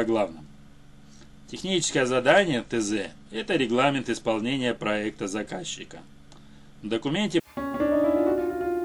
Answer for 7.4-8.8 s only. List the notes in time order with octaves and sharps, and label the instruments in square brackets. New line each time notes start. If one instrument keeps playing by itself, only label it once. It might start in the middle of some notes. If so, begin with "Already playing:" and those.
[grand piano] C#4
C#4
D4
D#4
E4
F4
F#4
F4
F4
F4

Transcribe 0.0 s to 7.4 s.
главном. Техническое задание ТЗ– это регламент исполнения проекта заказчика. В документе